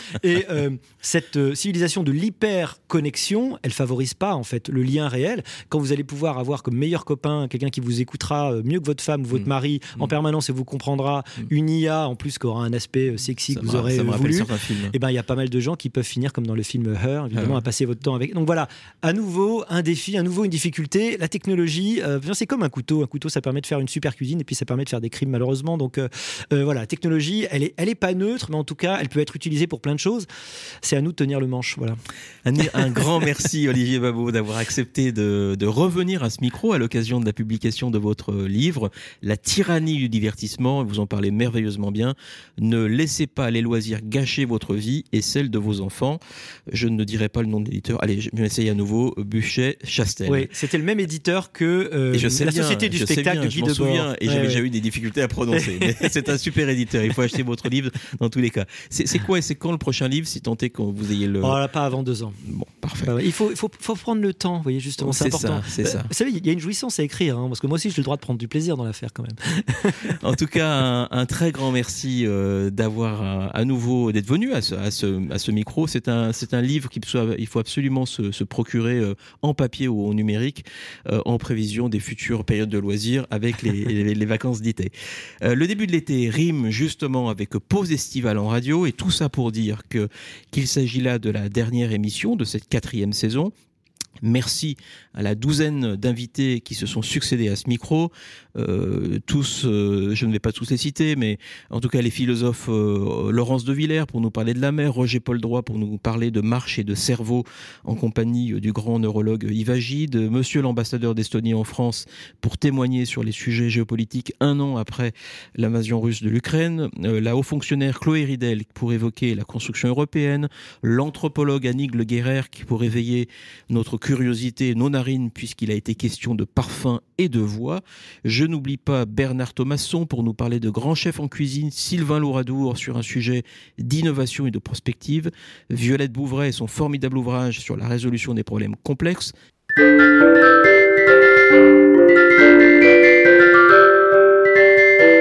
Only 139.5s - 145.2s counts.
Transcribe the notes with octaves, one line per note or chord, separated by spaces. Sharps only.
A6
D4 A4 C5 G6 B6
F6 A6
E4 B4 D5
A6
E6 G6
G4 D5 A6 C7
B6
G4 C5 F6 A6
A6 C7
A6 C7
D4 G4 C5
F4 C5
B6
F6 A6
C7
D4 F4 A4 D5 G6 B6
A6 C7
F4 B4 D5 B6 D7
A6 C7
F4 C5 G6 B6
F6 A6
D6 F6
G4 D5 E6 G6
G4 D5
B6
G4 D5 A6 C7
A6 C7
E4 B4 D5 A6 C7